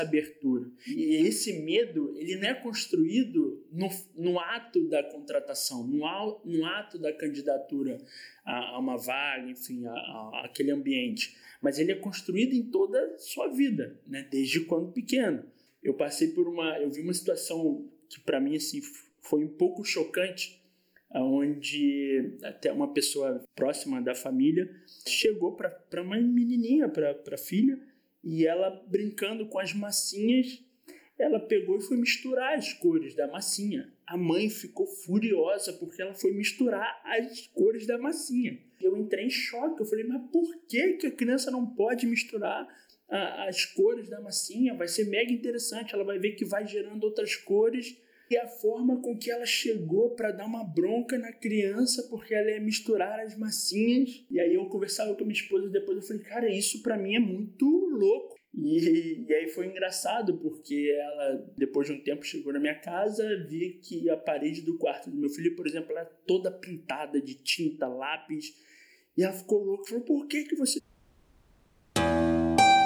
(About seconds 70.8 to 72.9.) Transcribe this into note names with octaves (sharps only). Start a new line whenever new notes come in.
E2
G5